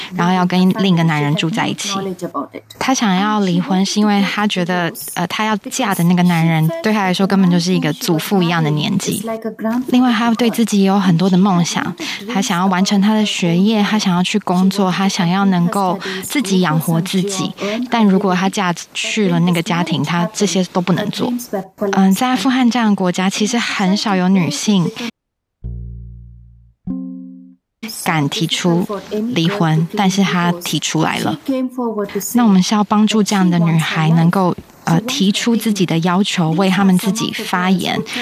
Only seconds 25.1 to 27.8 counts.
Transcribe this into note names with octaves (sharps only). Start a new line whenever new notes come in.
A#1
F#3 C4